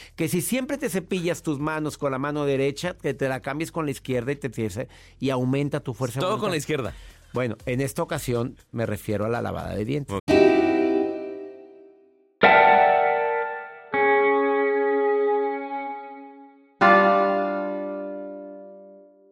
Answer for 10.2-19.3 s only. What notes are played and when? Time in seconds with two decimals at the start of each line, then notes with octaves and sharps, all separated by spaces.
10.28 C4 D#4 E4 F#4 G4
12.43 A#4 D5 E5 F#5 G5 A5
13.94 C#4 G#4
16.81 G3 D4 F4 F5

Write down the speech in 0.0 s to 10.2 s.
que si siempre te cepillas tus manos con la mano derecha, que te la cambies con la izquierda y te y aumenta tu fuerza. Todo con la izquierda. Bueno, en esta ocasión me refiero a la lavada de dientes.